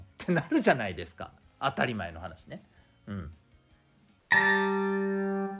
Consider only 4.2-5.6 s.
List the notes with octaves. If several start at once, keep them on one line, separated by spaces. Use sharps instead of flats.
G3 A5 A#5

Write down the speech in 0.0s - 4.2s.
ってなるじゃないですか。当たり前の話ね。うん。